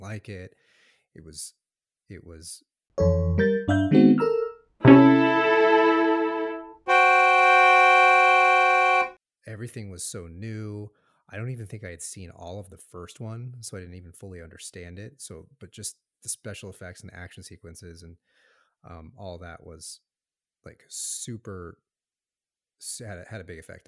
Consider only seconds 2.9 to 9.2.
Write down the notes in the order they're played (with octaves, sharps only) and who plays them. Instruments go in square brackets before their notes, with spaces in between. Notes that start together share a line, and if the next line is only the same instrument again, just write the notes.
[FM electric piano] F2 E3 A4 C#5
G3 A#4 G6 A6
G2 D4 E5 F5 G6
D#3 G#3 B3 C4 D#4 F#4
A4 A#4 A#5 E6 F6
[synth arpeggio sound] C3 C#4 [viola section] E4 A4
[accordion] F#4 C5 G5